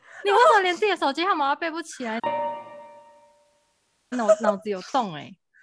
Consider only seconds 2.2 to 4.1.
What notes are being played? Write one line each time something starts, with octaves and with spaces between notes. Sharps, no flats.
D5 A#5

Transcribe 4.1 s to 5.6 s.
脑脑子有洞哎、欸！